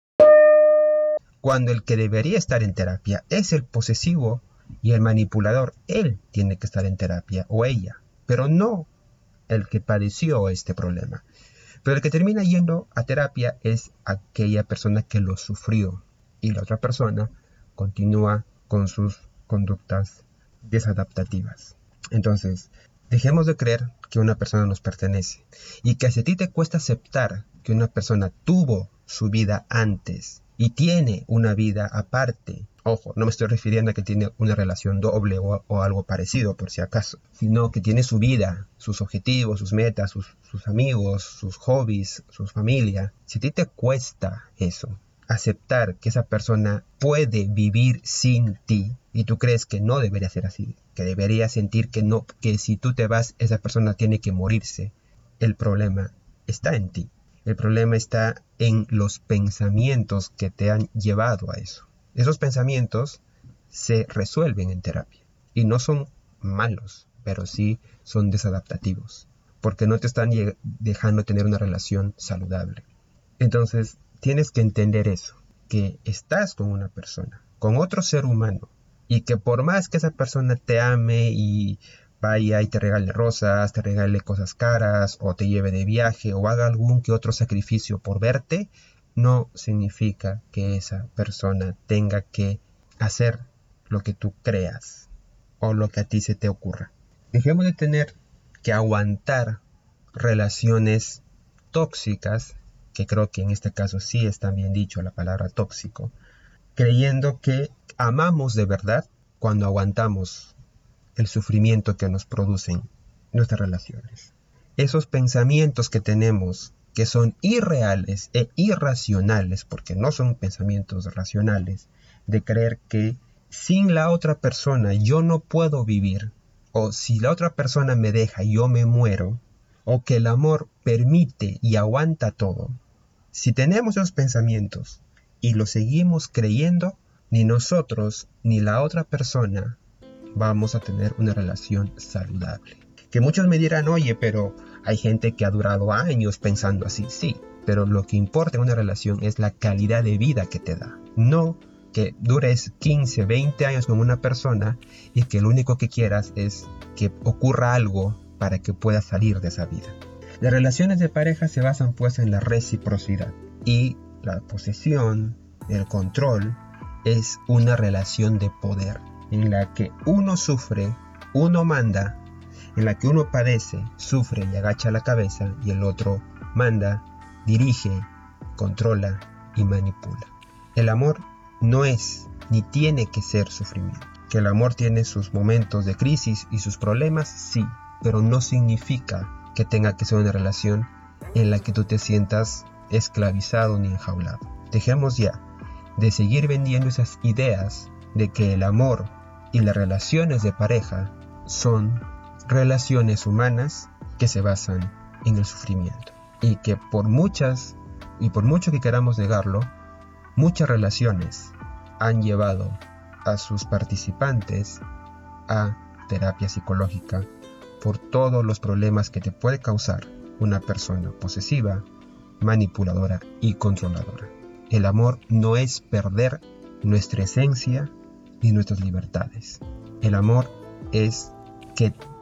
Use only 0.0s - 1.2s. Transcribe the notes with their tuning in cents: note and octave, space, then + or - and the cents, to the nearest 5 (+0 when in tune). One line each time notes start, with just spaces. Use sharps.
D#5 -40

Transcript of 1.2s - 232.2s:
Cuando el que debería estar en terapia es el posesivo y el manipulador, él tiene que estar en terapia o ella, pero no el que padeció este problema. Pero el que termina yendo a terapia es aquella persona que lo sufrió y la otra persona continúa con sus conductas desadaptativas. Entonces, dejemos de creer que una persona nos pertenece y que si a ti te cuesta aceptar que una persona tuvo su vida antes y tiene una vida aparte Ojo, no me estoy refiriendo a que tiene una relación doble o, algo parecido, por si acaso, sino que tiene su vida, sus objetivos, sus metas, sus, sus amigos, sus hobbies, su familia. Si a ti te cuesta eso, aceptar que esa persona puede vivir sin ti y tú crees que no debería ser así, que debería sentir que no, que si tú te vas esa persona tiene que morirse, el problema está en ti. El problema está en los pensamientos que te han llevado a eso. Esos pensamientos se resuelven en terapia y no son malos, pero sí son desadaptativos, porque no te están dejando tener una relación saludable. Entonces, tienes que entender eso, que estás con una persona, con otro ser humano, y que por más que esa persona te ame y vaya y te regale rosas, te regale cosas caras, o te lleve de viaje, o haga algún que otro sacrificio por verte, no significa que esa persona tenga que hacer lo que tú creas o lo que a ti se te ocurra. Dejemos de tener que aguantar relaciones tóxicas, que creo que en este caso sí está bien dicho la palabra tóxico, creyendo que amamos de verdad cuando aguantamos el sufrimiento que nos producen nuestras relaciones. Esos pensamientos que tenemos que son irreales e irracionales, porque no son pensamientos racionales, de creer que sin la otra persona yo no puedo vivir, o si la otra persona me deja yo me muero, o que el amor permite y aguanta todo. Si tenemos esos pensamientos y los seguimos creyendo, ni nosotros ni la otra persona vamos a tener una relación saludable. Que muchos me dirán, oye, pero hay gente que ha durado años pensando así, sí, pero lo que importa en una relación es la calidad de vida que te da, no que dures 15, 20 años con una persona y que lo único que quieras es que ocurra algo para que puedas salir de esa vida. Las relaciones de pareja se basan pues en la reciprocidad y la posesión, el control, es una relación de poder en la que uno sufre, uno manda en la que uno padece, sufre y agacha la cabeza y el otro manda, dirige, controla y manipula. El amor no es ni tiene que ser sufrimiento. ¿Que el amor tiene sus momentos de crisis y sus problemas? Sí, pero no significa que tenga que ser una relación en la que tú te sientas esclavizado ni enjaulado. Dejemos ya de seguir vendiendo esas ideas de que el amor y las relaciones de pareja son relaciones humanas que se basan en el sufrimiento y que por muchas y por mucho que queramos negarlo, muchas relaciones han llevado a sus participantes a terapia psicológica por todos los problemas que te puede causar una persona posesiva, manipuladora y controladora. El amor no es perder nuestra esencia ni nuestras libertades. El amor es que